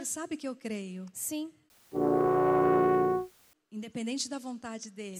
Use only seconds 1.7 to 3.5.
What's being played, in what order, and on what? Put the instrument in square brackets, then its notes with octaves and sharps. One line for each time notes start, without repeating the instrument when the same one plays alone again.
[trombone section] A#1 D3 [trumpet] F#4